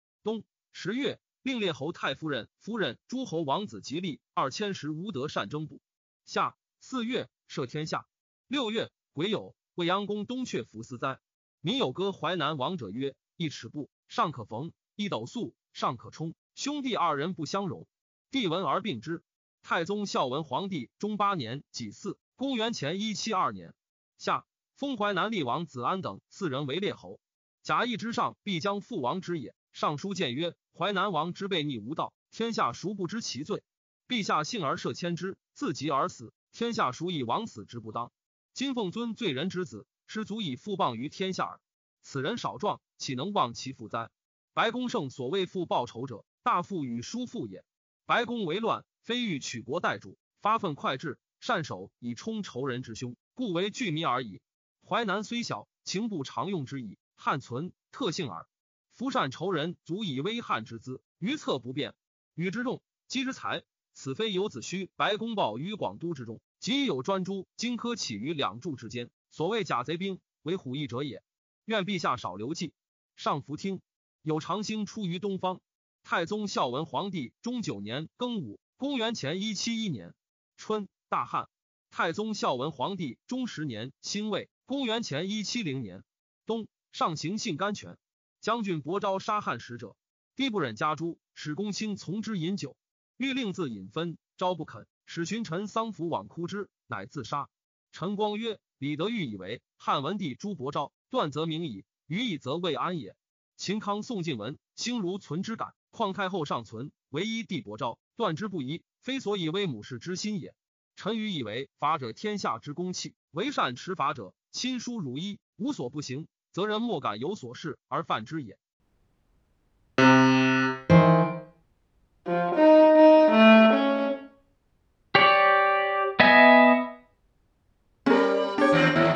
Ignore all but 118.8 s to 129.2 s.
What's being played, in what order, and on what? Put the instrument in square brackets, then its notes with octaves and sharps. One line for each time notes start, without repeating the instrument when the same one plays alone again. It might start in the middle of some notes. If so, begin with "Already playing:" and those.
[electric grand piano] C3
[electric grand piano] D#3 [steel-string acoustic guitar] E3 C5
[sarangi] F3
D#4
D#4
A3
C#4
[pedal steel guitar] G4 C#5 D5
B3 D#5 E5 G#5
[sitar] G3 [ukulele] C#4 A#4
[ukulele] D4 C#5 [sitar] G4
[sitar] D#2 C4
[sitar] D#2 A2 [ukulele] E4